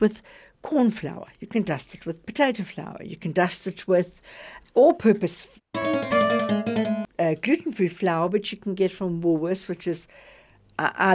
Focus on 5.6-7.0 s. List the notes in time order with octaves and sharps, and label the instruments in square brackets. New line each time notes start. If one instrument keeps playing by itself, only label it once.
[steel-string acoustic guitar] E4 [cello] C#5
[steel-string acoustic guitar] D#4
C#4
C4
[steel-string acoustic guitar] A#3 [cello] D5
[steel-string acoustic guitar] A3
A#3
A3
G#3
A#3
A3
G#3